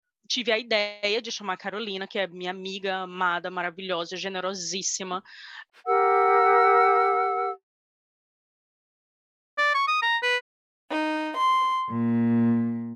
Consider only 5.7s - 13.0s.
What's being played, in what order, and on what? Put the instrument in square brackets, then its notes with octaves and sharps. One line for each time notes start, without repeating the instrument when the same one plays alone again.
[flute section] G4 A#4 F#5 E6
[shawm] D5
C#6
D#6
A#5
B4
[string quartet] D#4
C6
A#2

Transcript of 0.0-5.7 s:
tive a ideia de chamar a Carolina, que é minha amiga amada, maravilhosa, generosíssima.